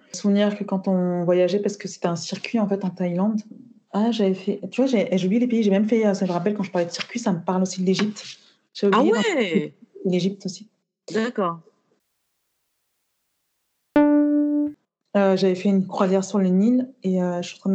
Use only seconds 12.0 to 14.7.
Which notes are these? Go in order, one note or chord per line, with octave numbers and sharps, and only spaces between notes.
D4